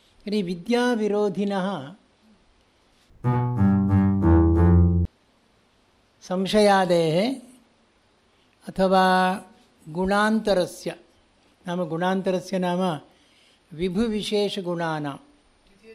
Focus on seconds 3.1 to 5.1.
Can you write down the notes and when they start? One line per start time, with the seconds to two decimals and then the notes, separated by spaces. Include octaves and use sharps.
3.24 B2
3.57 G2
3.89 G2
4.22 E2
4.56 F2